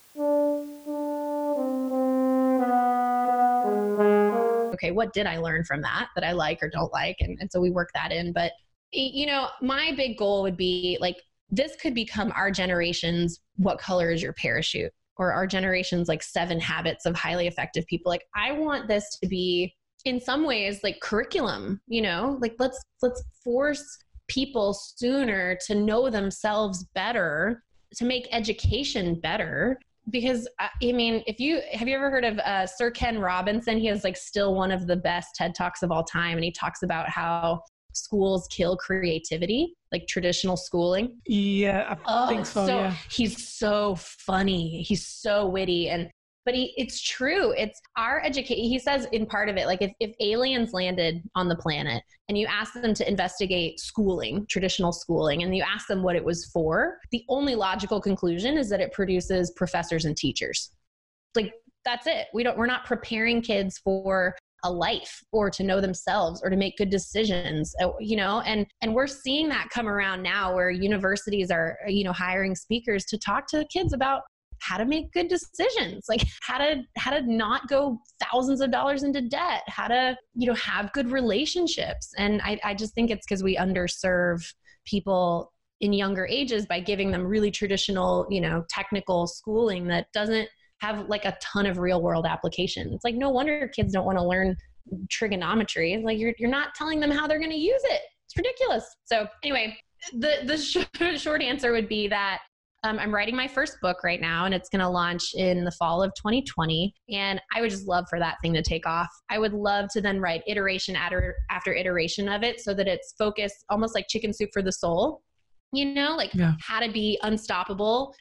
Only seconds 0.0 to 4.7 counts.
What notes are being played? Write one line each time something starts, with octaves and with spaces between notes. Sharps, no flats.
D4
D4
C4
C4
B3
B3
G#3
G#3
A#3